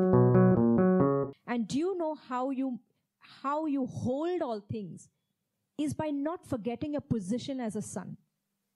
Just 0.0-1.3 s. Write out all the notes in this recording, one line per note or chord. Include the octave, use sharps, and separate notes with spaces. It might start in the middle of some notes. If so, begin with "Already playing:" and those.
Already playing: F#3
B2
F#3
A#2
F#3
C#3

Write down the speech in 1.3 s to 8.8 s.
And do you know how you, how you hold all things is by not forgetting your position as a son.